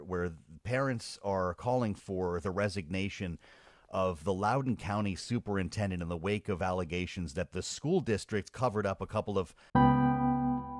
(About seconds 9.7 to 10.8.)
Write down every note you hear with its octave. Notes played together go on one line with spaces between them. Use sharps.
C#2 B3 G5 B5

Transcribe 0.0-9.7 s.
where parents are calling for the resignation of the Loudoun County superintendent in the wake of allegations that the school district covered up a couple of